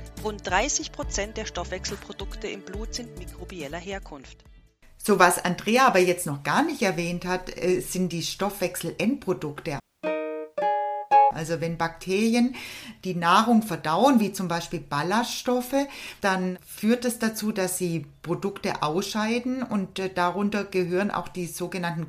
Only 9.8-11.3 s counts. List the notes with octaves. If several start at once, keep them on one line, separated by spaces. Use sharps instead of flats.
D#4 A#4
G#4 D5
A4 C#5 G#5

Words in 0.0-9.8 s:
Rund 30 Prozent der Stoffwechselprodukte im Blut sind mikrobieller Herkunft. So was Andrea aber jetzt noch gar nicht erwähnt hat, äh, sind die Stoffwechselendprodukte.